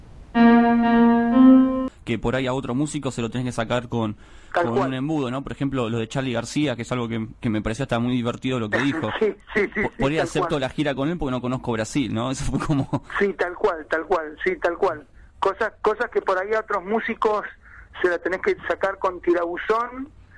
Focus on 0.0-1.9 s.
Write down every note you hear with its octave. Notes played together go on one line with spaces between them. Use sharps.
A#3
A#3
C4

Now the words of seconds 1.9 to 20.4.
que por ahí a otro músico se lo tenés que sacar con, con un embudo, ¿no? Por ejemplo, lo de Charlie García, que es algo que, que me pareció hasta muy divertido lo que dijo. Sí, sí, sí, Po- sí, Podría tal hacer cual. toda la gira con él porque no conozco Brasil, ¿no? Eso fue como... Sí, tal cual, tal cual, sí, tal cual. Cosas, cosas que por ahí a otros músicos se la tenés que sacar con tirabuzón.